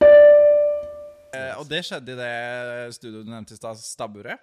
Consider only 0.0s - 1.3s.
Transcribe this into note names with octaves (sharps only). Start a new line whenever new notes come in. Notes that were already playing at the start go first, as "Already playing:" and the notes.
D5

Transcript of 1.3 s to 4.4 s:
Og det skjedde i det studioet du nevnte i stad, Stabburet?